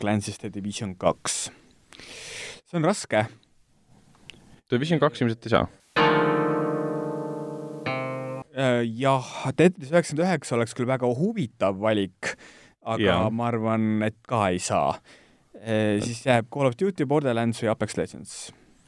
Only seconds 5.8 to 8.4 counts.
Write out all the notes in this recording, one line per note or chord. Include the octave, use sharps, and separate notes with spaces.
D3 D#3 F3 G#3 A3
C3